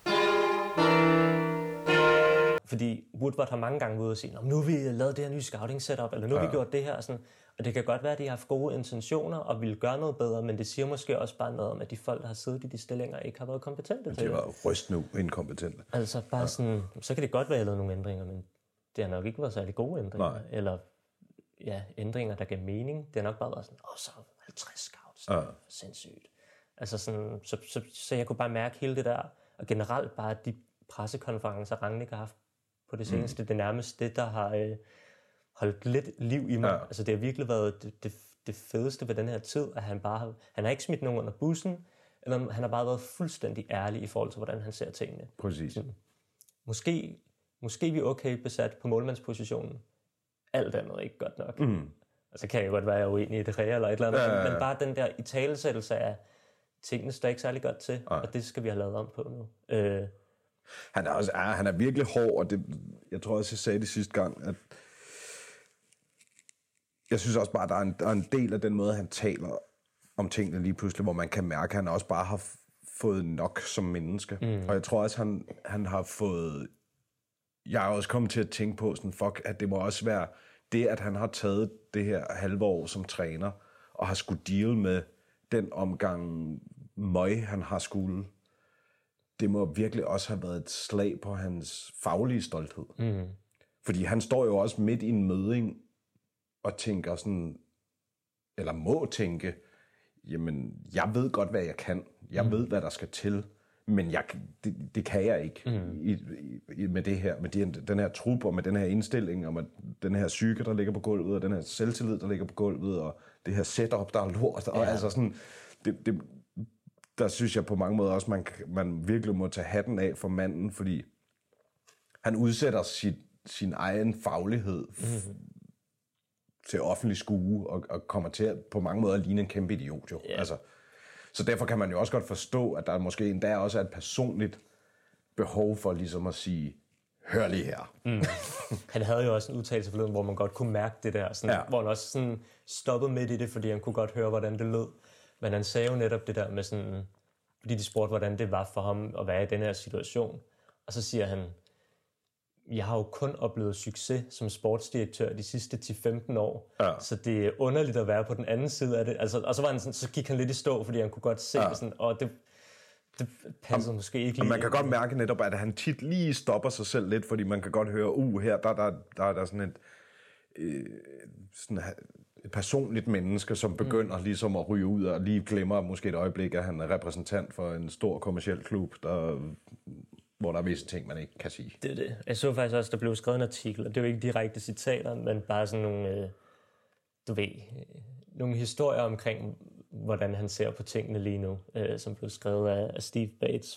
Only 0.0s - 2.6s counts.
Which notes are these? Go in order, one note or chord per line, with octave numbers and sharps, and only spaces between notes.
G3 G#3 F4
E3 D4 A#4
F2 D#3 F4 A#4